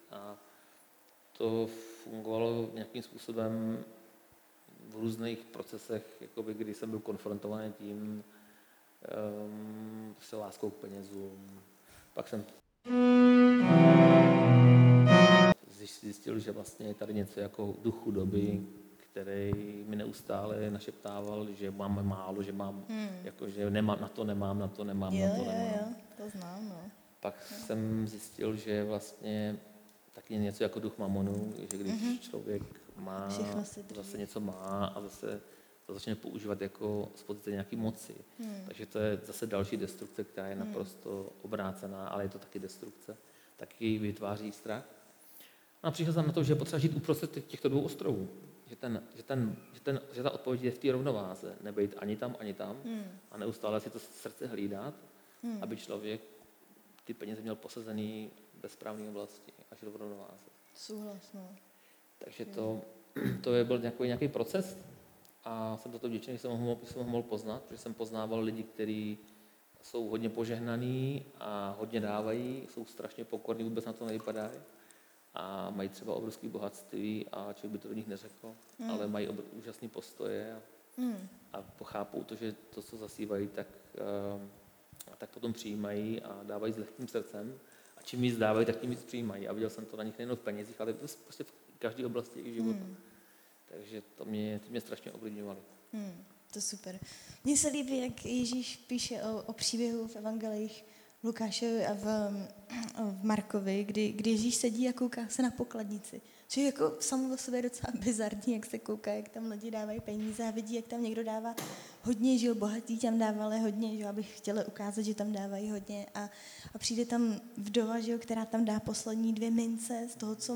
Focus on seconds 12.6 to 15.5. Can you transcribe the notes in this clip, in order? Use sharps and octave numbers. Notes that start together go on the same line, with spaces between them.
B3
C3 E3 F#3
B2
F3 F#3 D#5